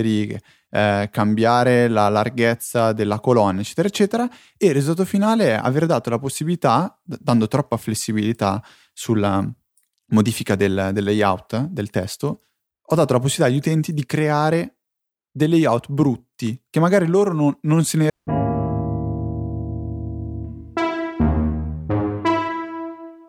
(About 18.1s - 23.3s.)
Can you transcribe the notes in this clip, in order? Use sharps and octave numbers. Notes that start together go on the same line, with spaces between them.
G#1 D#2 A2 A#3 C#4 E4
E4
D#2
G#2
E4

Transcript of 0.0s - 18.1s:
righe, eh, cambiare la larghezza della colonna, eccetera, eccetera. E il risultato finale è aver dato la possibilità, dando troppa flessibilità sulla modifica del, del layout del testo, ho dato la possibilità agli utenti di creare dei layout brutti, che magari loro non, non, se ne